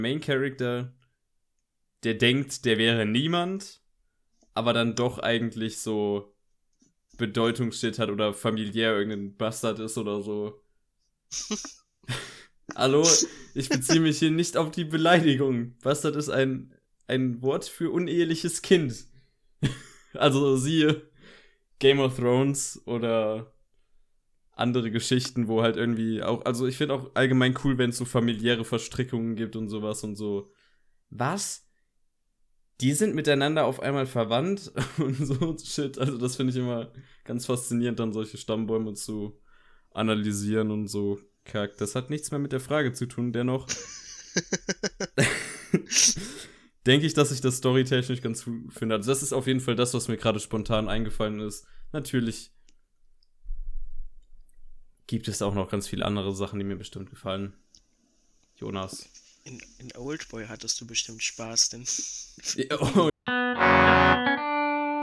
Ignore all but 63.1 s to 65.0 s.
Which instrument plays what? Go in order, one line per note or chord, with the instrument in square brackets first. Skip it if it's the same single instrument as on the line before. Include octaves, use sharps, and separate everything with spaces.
[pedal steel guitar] B3
[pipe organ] E2 C#3 F#3 C#4 [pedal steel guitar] A#3
[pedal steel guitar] A#3
B3
C#4
D4